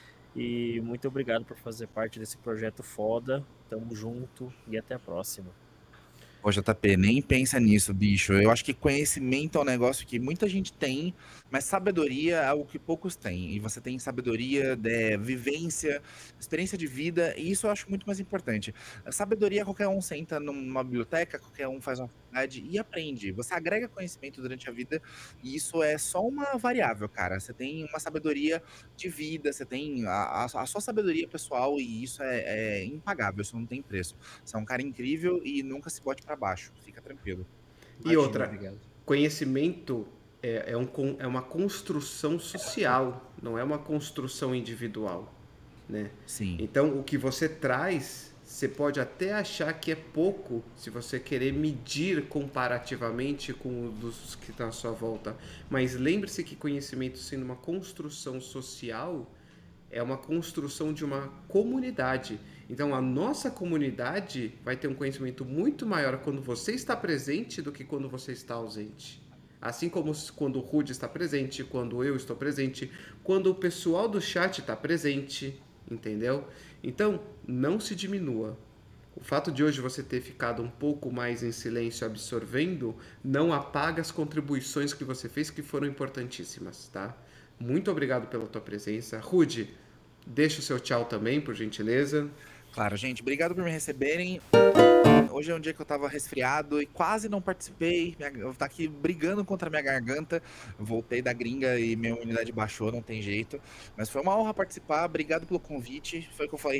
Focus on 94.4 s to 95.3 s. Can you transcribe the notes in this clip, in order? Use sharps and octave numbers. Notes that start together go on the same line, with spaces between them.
G3 A#4
D#4 F4 B4
D#2 D3 D#4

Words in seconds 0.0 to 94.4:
E muito obrigado por fazer parte desse projeto foda. Tamo junto e até a próxima. Ô, JP, nem pensa nisso, bicho. Eu acho que conhecimento é um negócio que muita gente tem, mas sabedoria é algo que poucos têm. E você tem sabedoria, é, vivência, experiência de vida, e isso eu acho muito mais importante. A sabedoria, qualquer um senta numa biblioteca, qualquer um faz uma faculdade e aprende. Você agrega conhecimento durante a vida, e isso é só uma variável, cara. Você tem uma sabedoria de vida, você tem a, a, a sua sabedoria pessoal, e isso é, é, impagável, isso não tem preço. Você é um cara incrível e nunca se bote para baixo. Fica tranquilo. Imagina, e outra, obrigado. conhecimento é, é, um, é uma construção social, não é uma construção individual. Né? Sim. Então, o que você traz, você pode até achar que é pouco se você querer medir comparativamente com os que estão à sua volta. Mas lembre-se que conhecimento sendo uma construção social é uma construção de uma comunidade. Então a nossa comunidade vai ter um conhecimento muito maior quando você está presente do que quando você está ausente. Assim como quando o Rude está presente, quando eu estou presente, quando o pessoal do chat está presente, entendeu? Então, não se diminua. O fato de hoje você ter ficado um pouco mais em silêncio absorvendo não apaga as contribuições que você fez que foram importantíssimas, tá? Muito obrigado pela tua presença. Rude, deixa o seu tchau também, por gentileza. Claro, gente, obrigado por me receberem.